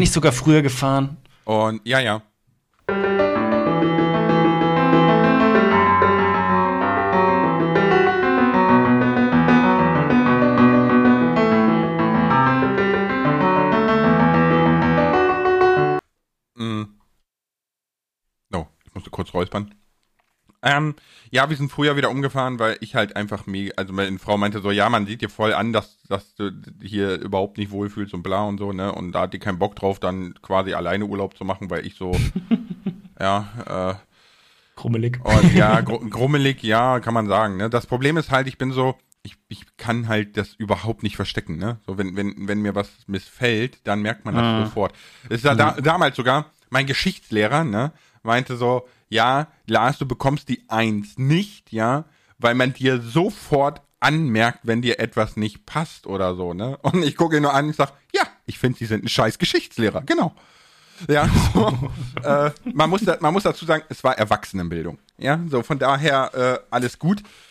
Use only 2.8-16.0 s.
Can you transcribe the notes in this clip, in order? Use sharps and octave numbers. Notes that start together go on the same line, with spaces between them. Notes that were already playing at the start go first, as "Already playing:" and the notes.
G3
G3
D4
A2
D4
E3
E3
E3
A3
E3
E3
E3
C4
E3
A3
C4
A3
G3
F#2
F#2
G3
F#2
F#2
F#3
C4
G2
G4
F#3
C4
E3
E3
G3
F#4
F#4
C4
B3
F#3
B2
B2
B3
B3
E2
B3
F#3
E2
D3
B3
B2
D4
B2
D4
B2
B3
E3
A3
A2
E3
E3
A2
E2
C3
C4
G3
G3
G3
C4
D3
F#3
D3
A3
A3
E2
E2
E2
E3
E2
E2
D4
F#4
F#4
F#4
F#4
D3